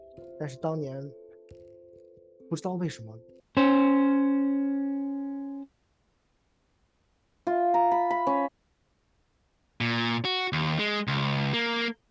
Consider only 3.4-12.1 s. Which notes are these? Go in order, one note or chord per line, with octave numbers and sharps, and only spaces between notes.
C#4 C5
F4
A#5
B5
B5
C#4
A#2
F#4
D#2
G#3
C#2
A#3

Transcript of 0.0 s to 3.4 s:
但是当年不知道为什么，